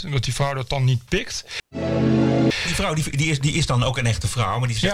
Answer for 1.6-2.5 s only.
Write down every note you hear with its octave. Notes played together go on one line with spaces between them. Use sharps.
E2 C3 E3 A3 C#4 E5
F5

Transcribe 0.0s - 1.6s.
En dat die vrouw dat dan niet pikt.